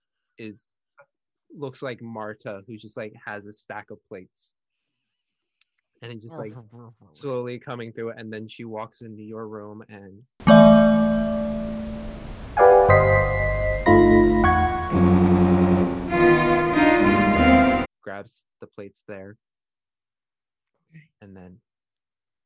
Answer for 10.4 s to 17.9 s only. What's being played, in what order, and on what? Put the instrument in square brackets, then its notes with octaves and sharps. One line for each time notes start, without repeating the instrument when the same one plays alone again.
[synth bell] E3 A3 D5 E5
[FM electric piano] G4 B4 D5 F5 F#5 G#5
G1 C5 D#5 B6 C7
G1 A3 D#4 F4 B5 A#6
E2 F#5 C#6 G#6
[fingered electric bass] F#2 F3
[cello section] D#3 E3 B3 F4
D4 D#4 F4
G2 A#2 D#3 G3 G#3 F4
D#2 B3 C4 E4 F5